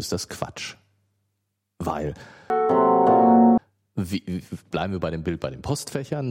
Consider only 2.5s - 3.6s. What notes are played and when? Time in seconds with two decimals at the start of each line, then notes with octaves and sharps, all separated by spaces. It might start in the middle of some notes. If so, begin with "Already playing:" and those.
Already playing: F#4 A4
2.69 C3 F#3
3.06 A#2 F#3 F#4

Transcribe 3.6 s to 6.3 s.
wie, bleiben wir bei dem Bild bei den Postfächern.